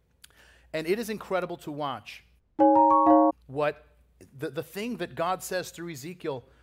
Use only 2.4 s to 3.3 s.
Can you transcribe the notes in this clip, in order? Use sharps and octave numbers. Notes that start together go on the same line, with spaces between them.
D#4 C#5 G#5
A#5
C#6
D#4 C#5 F5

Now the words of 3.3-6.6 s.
what the, the thing that God says through Ezekiel